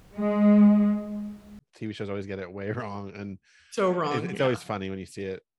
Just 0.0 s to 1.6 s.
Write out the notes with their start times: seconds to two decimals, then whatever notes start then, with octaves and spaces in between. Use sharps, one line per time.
0.18 G#3